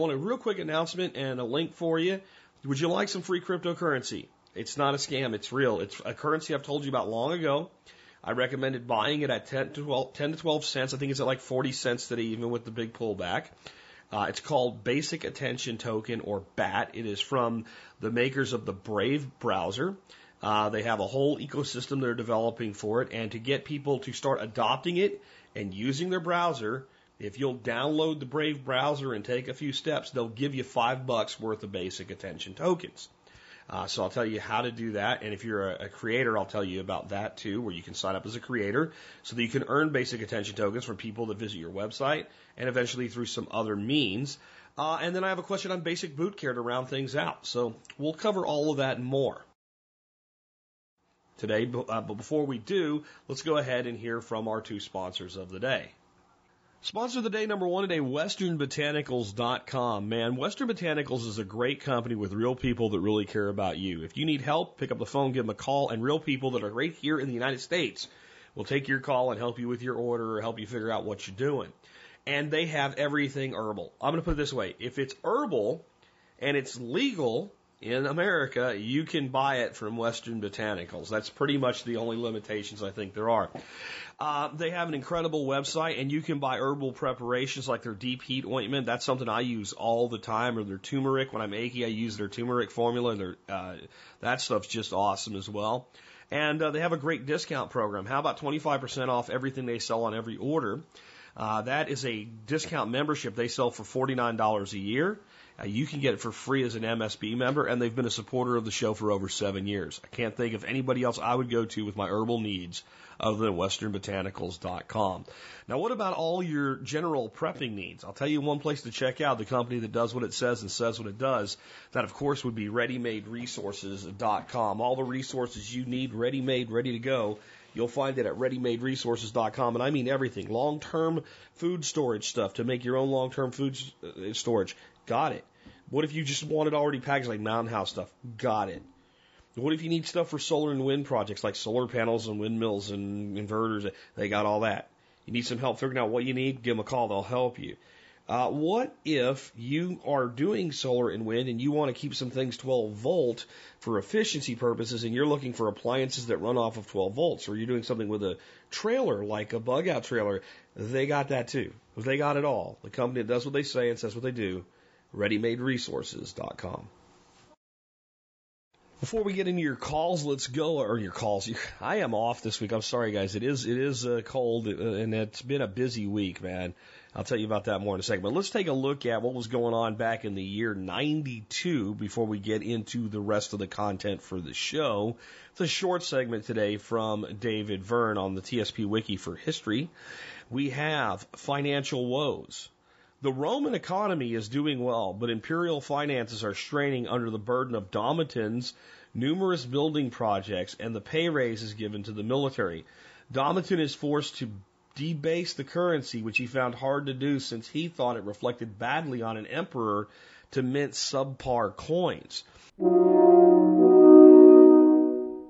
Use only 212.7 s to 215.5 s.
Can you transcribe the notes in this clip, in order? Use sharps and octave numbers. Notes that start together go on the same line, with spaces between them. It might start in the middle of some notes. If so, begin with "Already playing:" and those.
F#3 D#4 F4
B3 D#4 F#4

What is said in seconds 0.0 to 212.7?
One, a real quick announcement and a link for you. Would you like some free cryptocurrency? It's not a scam. It's real. It's a currency I've told you about long ago. I recommended buying it at 10 to 12, 10 to 12 cents. I think it's at like 40 cents today, even with the big pullback. Uh, it's called Basic Attention Token or BAT. It is from the makers of the Brave browser. Uh, they have a whole ecosystem they're developing for it, and to get people to start adopting it and using their browser, if you'll download the Brave browser and take a few steps, they'll give you five bucks worth of basic attention tokens. Uh, so I'll tell you how to do that. And if you're a, a, creator, I'll tell you about that too, where you can sign up as a creator so that you can earn basic attention tokens from people that visit your website and eventually through some other means. Uh, and then I have a question on basic boot care to round things out. So we'll cover all of that and more today. But, uh, but before we do, let's go ahead and hear from our two sponsors of the day. Sponsor of the day number one today, westernbotanicals.com. Man, Western Botanicals is a great company with real people that really care about you. If you need help, pick up the phone, give them a call, and real people that are right here in the United States will take your call and help you with your order or help you figure out what you're doing. And they have everything herbal. I'm going to put it this way. If it's herbal and it's legal, in America, you can buy it from Western Botanicals. That's pretty much the only limitations I think there are. Uh, they have an incredible website, and you can buy herbal preparations like their deep heat ointment. That's something I use all the time, or their turmeric. When I'm achy, I use their turmeric formula. Their, uh, that stuff's just awesome as well. And uh, they have a great discount program. How about 25% off everything they sell on every order? Uh, that is a discount membership they sell for $49 a year. Uh, you can get it for free as an MSB member, and they've been a supporter of the show for over seven years. I can't think of anybody else I would go to with my herbal needs other than westernbotanicals.com. Now, what about all your general prepping needs? I'll tell you one place to check out, the company that does what it says and says what it does. That, of course, would be readymaderesources.com. All the resources you need, ready made, ready to go You'll find it at readymaderesources.com. And I mean everything. Long term food storage stuff to make your own long term food uh, storage. Got it. What if you just wanted already packaged like Mountain House stuff? Got it. What if you need stuff for solar and wind projects like solar panels and windmills and inverters? They got all that. You need some help figuring out what you need? Give them a call. They'll help you. Uh, what if you are doing solar and wind and you want to keep some things 12 volt for efficiency purposes and you're looking for appliances that run off of 12 volts or you're doing something with a trailer like a bug out trailer? They got that too. They got it all. The company that does what they say and says what they do, readymaderesources.com. Before we get into your calls, let's go, or your calls. I am off this week. I'm sorry, guys. It is, it is uh, cold uh, and it's been a busy week, man. I'll tell you about that more in a second. But let's take a look at what was going on back in the year 92 before we get into the rest of the content for the show. It's a short segment today from David Verne on the TSP Wiki for history. We have financial woes. The Roman economy is doing well, but imperial finances are straining under the burden of Domitian's numerous building projects and the pay raises given to the military. Domitian is forced to debase the currency, which he found hard to do since he thought it reflected badly on an emperor to mint subpar coins.